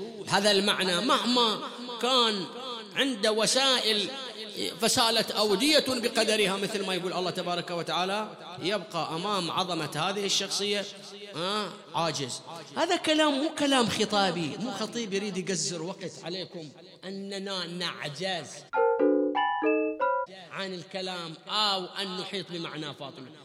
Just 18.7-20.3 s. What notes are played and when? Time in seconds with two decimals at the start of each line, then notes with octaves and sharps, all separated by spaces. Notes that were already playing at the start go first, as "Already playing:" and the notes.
18.73 A#4 C5 G5 A5 F6
18.99 D4 F#4 A4 B4 C5
19.35 G5 G#5 B5 A6 F#7
19.62 D#4 A4 D#5 E7
20.00 C5 C#5 B5 F6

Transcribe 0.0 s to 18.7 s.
هذا المعنى مهما كان عنده وسائل فسالت أودية بقدرها مثل ما يقول الله تبارك وتعالى يبقى أمام عظمة هذه الشخصية آه عاجز. هذا كلام مو كلام خطابي مو خطيب يريد يقزر وقت عليكم أننا نعجز